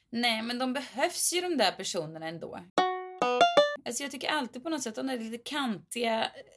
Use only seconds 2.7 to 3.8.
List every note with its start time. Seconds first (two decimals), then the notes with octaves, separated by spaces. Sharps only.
2.78 F#4
3.22 B3
3.41 F5
3.57 D5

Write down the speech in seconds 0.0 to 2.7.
Nej, men de behövs ju de där personerna ändå.